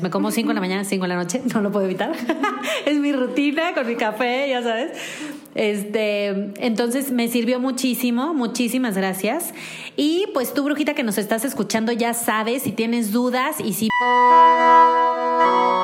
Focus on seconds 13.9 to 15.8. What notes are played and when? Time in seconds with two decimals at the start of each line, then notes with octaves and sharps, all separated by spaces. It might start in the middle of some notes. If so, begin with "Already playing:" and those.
Already playing: B5
14.01 B3
14.30 E4
14.59 B3
14.87 E4
15.16 B3
15.40 B5
15.44 F#3 C#6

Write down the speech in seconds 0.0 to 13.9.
Me como cinco en la mañana, cinco en la noche, no lo puedo evitar. es mi rutina con mi café, ya sabes. Este, entonces me sirvió muchísimo, muchísimas gracias. Y pues tú, brujita, que nos estás escuchando, ya sabes si tienes dudas y si